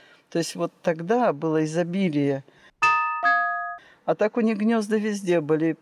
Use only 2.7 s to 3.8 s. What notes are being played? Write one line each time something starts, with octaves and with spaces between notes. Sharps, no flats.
A#5 D#6 A6 E7
F5 D#6 G#6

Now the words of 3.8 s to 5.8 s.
А так у них гнезда везде были.